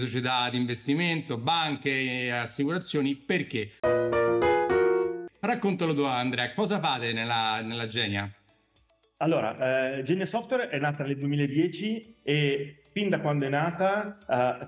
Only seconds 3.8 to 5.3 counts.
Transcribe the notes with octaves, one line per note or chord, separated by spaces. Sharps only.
A#2 B4 D#5
A#4 D5
F3
G#4 B4
F3 F#4 A#4